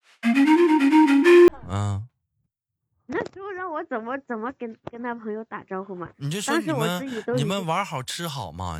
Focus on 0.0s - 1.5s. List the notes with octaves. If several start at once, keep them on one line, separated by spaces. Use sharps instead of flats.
A#3
C#4
D#4
F4
D#4
C#4
D#4
C#4
F4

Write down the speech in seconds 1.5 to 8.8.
嗯，那时候让我怎么怎么跟跟他朋友打招呼嘛？你就说你们你们玩好吃好嘛？